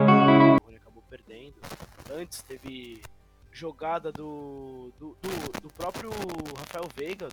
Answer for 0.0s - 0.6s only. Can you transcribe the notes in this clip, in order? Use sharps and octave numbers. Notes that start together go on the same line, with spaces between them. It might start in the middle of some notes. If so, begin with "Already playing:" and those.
Already playing: C#3 G#3 C#4
F#4
E4
E4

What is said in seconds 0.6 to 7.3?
o Rony acabou perdendo. Antes teve jogada do, do, do, do próprio Rafael Veiga,